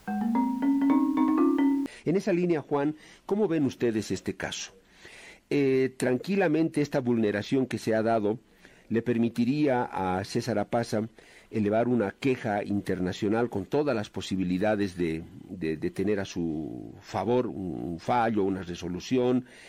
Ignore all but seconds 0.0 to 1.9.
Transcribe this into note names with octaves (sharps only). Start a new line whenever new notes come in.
G#3
A#3
C4
C#4
C#4
C4 D#4
C4 D#4
D#4
C#4 F4
C#4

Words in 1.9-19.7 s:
En esa línea, Juan, ¿cómo ven ustedes este caso? Eh, tranquilamente esta vulneración que se ha dado le permitiría a César Apaza elevar una queja internacional con todas las posibilidades de, tener a su favor un fallo, una resolución.